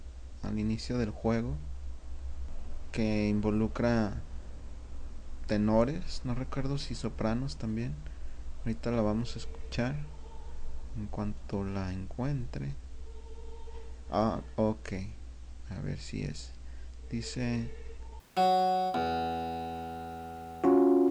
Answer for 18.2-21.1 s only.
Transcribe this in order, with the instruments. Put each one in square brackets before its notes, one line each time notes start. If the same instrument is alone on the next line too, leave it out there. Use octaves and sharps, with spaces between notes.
[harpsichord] F#3
E2
[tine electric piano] C#4 F4 F#4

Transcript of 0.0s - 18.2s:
al inicio del juego que involucra tenores, no recuerdo si sopranos también. Ahorita la vamos a escuchar en cuanto la encuentre. Ah, ok. A ver si es. Dice